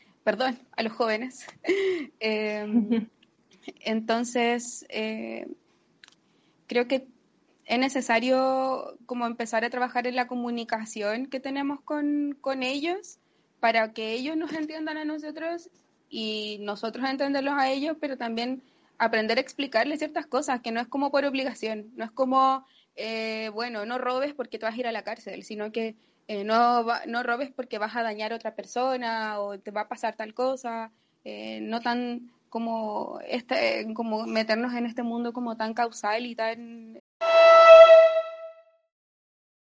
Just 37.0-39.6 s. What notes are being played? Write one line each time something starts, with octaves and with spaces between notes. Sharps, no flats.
E5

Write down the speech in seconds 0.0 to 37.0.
perdón, a los jóvenes. Eh, entonces, eh, creo que es necesario como empezar a trabajar en la comunicación que tenemos con, con ellos para que ellos nos entiendan a nosotros y nosotros entenderlos a ellos, pero también aprender a explicarles ciertas cosas, que no es como por obligación, no es como, eh, bueno, no robes porque te vas a ir a la cárcel, sino que eh, no, no robes porque vas a dañar a otra persona o te va a pasar tal cosa, eh, no tan como, este, como meternos en este mundo como tan causal y tan